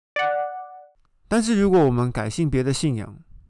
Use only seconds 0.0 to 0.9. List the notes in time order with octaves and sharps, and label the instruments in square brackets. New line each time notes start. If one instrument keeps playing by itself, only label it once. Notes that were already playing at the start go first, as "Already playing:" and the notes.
[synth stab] D5 F#5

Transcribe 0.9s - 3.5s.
但是，如果我们改信别的信仰，